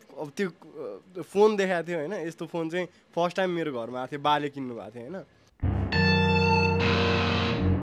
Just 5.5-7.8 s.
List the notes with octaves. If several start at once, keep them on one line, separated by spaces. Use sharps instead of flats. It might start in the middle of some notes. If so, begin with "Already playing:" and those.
C#2 G2 B3
F#2 D#3 F#3 A#4 A5
D#2 A#2
F1 F#2 D4